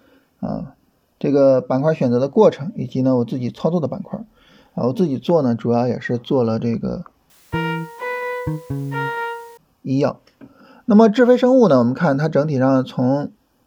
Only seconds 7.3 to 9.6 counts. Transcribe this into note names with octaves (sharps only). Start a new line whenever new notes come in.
E3 A#4
B4
D#3
C#3
A#4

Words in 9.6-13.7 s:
医药。那么智飞生物呢，我们看它整体上从